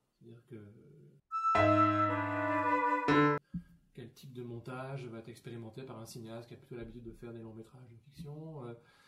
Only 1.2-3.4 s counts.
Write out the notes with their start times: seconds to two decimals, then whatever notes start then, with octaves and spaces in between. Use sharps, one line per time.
1.30 E6
1.55 G#2 E5
2.08 D4 B4
3.08 D3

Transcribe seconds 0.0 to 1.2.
C'est-à-dire que